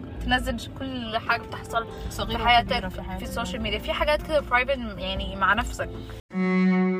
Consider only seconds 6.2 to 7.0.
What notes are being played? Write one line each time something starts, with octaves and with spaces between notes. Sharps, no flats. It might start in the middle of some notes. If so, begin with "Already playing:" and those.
F#3